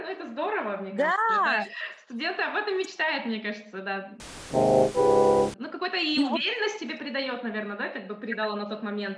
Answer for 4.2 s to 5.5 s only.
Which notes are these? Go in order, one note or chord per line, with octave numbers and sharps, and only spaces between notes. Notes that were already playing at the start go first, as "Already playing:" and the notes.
D#2 G#2 C3
C#2 G#2 G4 B4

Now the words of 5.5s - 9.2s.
Ну, какой-то и ну, уверенность тебе придает, наверное, да, как бы придала на тот момент,